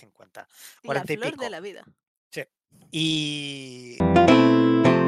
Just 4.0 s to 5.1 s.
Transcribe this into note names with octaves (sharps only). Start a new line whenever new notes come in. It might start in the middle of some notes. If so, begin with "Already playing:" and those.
Already playing: F2 E3 G3
F4
B2 A3 C4 E4
C3 F3 A3 C4